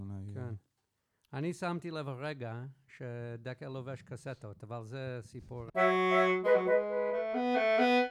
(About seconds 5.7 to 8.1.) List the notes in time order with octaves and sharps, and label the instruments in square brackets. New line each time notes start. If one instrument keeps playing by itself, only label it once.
[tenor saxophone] F#3 [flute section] C#5 E5
[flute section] C#5 E5
[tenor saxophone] G#3 [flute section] B4 D#5
[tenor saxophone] F#3
[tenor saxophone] G#3 [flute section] B4 D#5
[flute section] B4
[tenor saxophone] A3
B3
A3
[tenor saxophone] B3 [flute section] B4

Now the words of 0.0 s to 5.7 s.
אולי... כן. אני שמתי לב הרגע שדקל לובש קסטות, אבל זה סיפור...